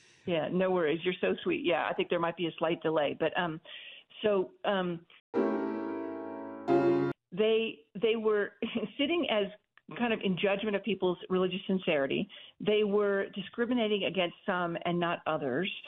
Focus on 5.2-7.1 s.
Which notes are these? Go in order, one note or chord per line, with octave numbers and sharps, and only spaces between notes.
A3 C#4 E4 G4 A#4
C#3 G3 C#4 F4